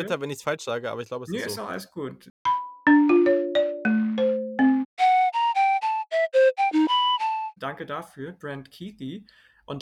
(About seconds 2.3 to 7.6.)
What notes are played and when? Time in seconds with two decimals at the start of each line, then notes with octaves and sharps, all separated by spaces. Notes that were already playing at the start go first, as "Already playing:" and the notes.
2.45 B5
2.87 D4
3.09 F4
3.26 C#5
3.55 D5
3.85 A3
4.18 C5
4.59 C4
4.99 F#5
5.33 A#5
5.55 G5
5.82 A5
6.11 E5
6.34 C5
6.58 G5
6.73 D#4
6.88 B5
7.19 A5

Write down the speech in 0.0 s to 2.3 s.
bitter, wenn ich's falsch sage, aber ich glaube, es Nee, ist ist so. auch alles gut.